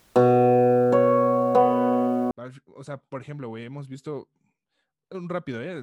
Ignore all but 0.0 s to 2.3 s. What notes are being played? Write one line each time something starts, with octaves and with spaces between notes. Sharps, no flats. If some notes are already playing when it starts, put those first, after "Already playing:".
B2
C#5
B3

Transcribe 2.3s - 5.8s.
o sea, por ejemplo, güey, hemos visto un rápido, ¿eh?